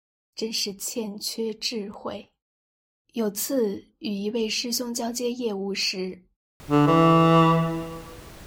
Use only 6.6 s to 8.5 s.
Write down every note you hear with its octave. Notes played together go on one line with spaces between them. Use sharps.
D3
E3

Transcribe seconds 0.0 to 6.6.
真是欠缺智慧。有次与一位师兄交接业务时，